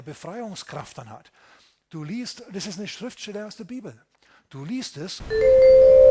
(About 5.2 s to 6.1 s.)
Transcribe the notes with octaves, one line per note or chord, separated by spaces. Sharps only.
A4
C5
C5
D5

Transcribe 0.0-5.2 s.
Befreiungskraft dann hat. Du liest, das ist eine Schriftstelle aus der Bibel. Du liest es